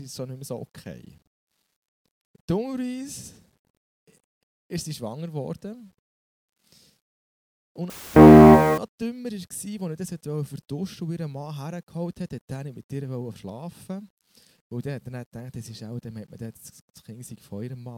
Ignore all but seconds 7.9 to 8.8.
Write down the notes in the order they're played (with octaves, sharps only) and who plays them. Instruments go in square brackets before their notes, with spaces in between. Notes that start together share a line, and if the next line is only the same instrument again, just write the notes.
[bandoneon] D#2 [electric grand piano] D#3